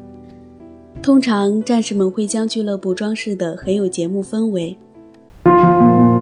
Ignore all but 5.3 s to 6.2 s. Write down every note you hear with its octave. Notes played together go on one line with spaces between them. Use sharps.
F3 F4
F3
A#2
A#2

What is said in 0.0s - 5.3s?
通常战士们会将俱乐部装饰得很有节目氛围，